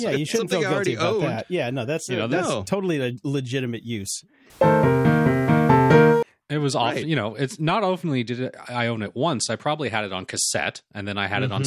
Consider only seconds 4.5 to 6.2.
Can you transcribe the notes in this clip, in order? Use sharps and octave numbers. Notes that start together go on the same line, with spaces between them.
D#3 A3 A4 C5
C3 A#4
D#3 A#3
C3
D#3 A#3
C3 A4
D#3 A#3 A#4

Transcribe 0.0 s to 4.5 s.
Yeah, you shouldn't Something feel guilty about owned. that. Yeah, no, that's You know, that's no. totally a legitimate use.